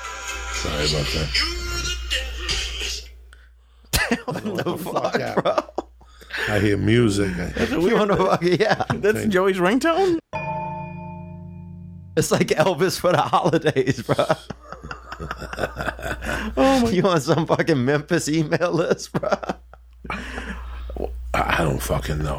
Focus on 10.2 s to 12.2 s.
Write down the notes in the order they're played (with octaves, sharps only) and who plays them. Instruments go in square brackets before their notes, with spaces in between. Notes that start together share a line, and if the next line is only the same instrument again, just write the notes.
[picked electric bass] F#1 D3 F3 [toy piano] D#5 A5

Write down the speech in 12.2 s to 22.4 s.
It's like Elvis for the holidays, bro. oh you on some fucking Memphis email list, bro? I don't fucking know.